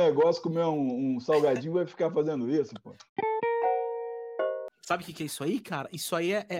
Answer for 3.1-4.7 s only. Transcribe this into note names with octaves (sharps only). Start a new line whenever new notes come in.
G4
A4
A#4
C5 F#5 A#5
G4 C5 D#5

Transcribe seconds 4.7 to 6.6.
Sabe o que, que é isso aí, cara? Isso aí é, é